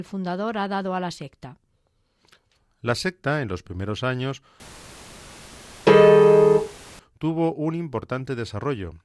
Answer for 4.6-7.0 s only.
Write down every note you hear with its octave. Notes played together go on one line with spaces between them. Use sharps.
D#3 G3 G#4 A4 D#5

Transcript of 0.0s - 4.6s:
fundador ha dado a la secta. La secta, en los primeros años,